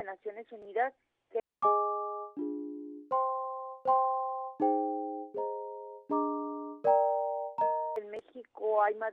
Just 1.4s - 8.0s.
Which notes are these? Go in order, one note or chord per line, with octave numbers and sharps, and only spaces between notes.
G#4 D#5 G#5 D6
D4 F4 G#4
C5 G5 C6
C5 G5 C6
D#4 G#4 C5 G5
G#4 C5 D#5 A#5
D4 G#4 D#5 A#5 D6
A#4 D5 G5 A#5
A#4 D#5 A#5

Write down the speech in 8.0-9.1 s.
en México hay más